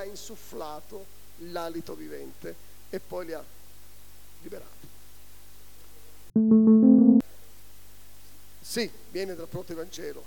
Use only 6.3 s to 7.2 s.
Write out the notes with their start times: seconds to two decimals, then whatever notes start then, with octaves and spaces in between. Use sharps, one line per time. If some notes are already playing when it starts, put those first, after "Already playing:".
6.36 A3
6.52 A3
6.67 A3
6.83 C4
6.98 A#3